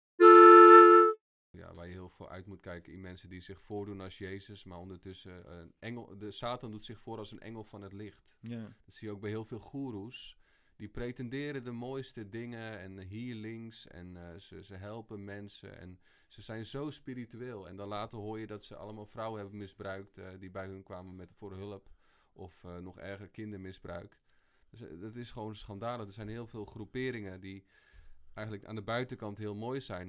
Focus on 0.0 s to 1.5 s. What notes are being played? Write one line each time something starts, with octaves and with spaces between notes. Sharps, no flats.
F4 A4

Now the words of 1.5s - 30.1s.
Ja, waar je heel veel uit moet kijken in mensen die zich voordoen als Jezus. Maar ondertussen, een engel, de Satan doet zich voor als een engel van het licht. Ja. Dat zie je ook bij heel veel goeroes. Die pretenderen de mooiste dingen en healings en eh, ze, ze helpen mensen en ze zijn zo spiritueel. En dan later hoor je dat ze allemaal vrouwen hebben misbruikt eh, die bij hun kwamen met, voor hulp. Of nog erger kindermisbruik. Dus eh, dat is gewoon schandalig. Er zijn heel veel groeperingen die eigenlijk aan de buitenkant heel mooi zijn.